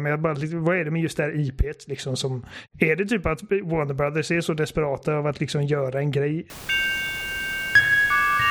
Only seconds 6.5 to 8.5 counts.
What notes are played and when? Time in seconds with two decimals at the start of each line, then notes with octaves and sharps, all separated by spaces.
6.69 G6 C#7 F7
7.75 G#6
8.10 D6 F#6 C#7
8.37 D6 A#6 F7